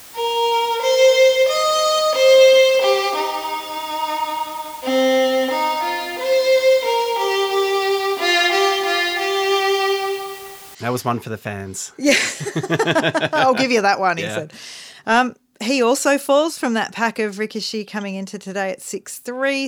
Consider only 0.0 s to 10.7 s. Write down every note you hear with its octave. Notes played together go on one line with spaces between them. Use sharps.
A#4
C5
D#5
C5
G4
D#4
C4
D#4
F4
C5
A#4
G4
G4
F4
G4
F4
G4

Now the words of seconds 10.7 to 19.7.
That was one for the fans. Yeah. I'll give you that one, he Yeah. said. Um, he also falls from that pack of Rikishi coming into today at 6 3,